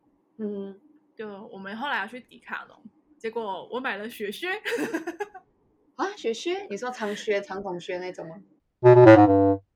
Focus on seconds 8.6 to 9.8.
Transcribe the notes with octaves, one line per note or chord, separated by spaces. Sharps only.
B2
B2
A2
G#2
G2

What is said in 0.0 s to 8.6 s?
嗯，就我们后来要去迪卡侬，结果我买了雪靴。啊，雪靴？你说长靴、长筒靴那种吗？